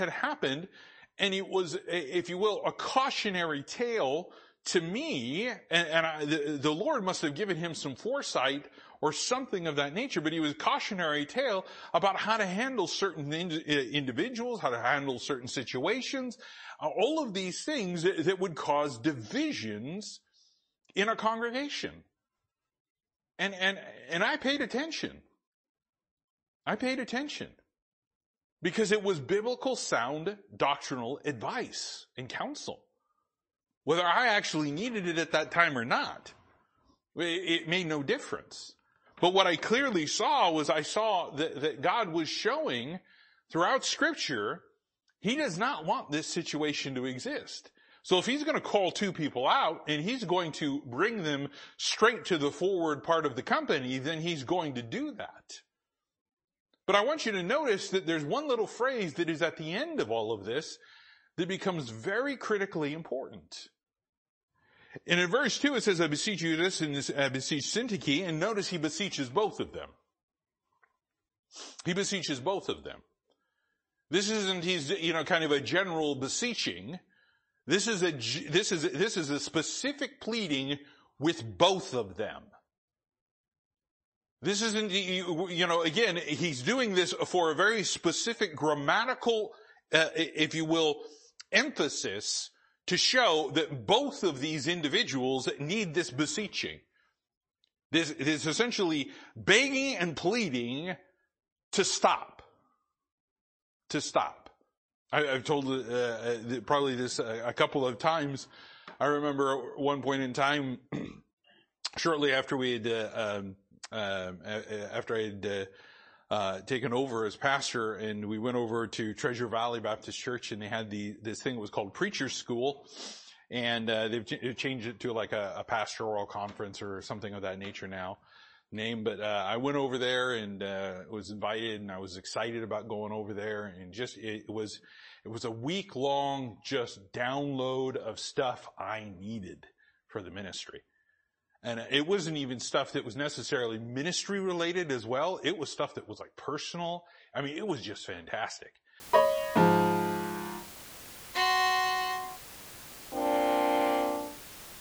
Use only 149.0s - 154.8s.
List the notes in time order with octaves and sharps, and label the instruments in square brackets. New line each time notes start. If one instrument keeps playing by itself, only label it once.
[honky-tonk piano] C#5 D#5 B5
G#2 F3
[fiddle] F#4 C6
[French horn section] A#2 C4 D4